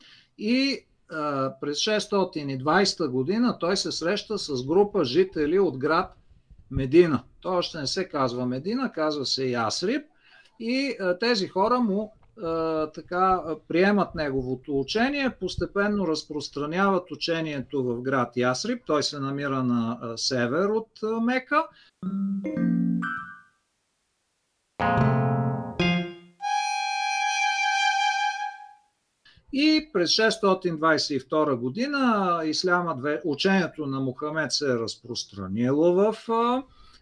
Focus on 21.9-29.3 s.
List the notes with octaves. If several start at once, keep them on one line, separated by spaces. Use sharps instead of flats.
F#3 G3
D#4 C5
F3 A#3 C#4
D6 E6 F#6 G6
F2 A#2 G#3
C3 A3
F3 F5 G#5
G5 G#5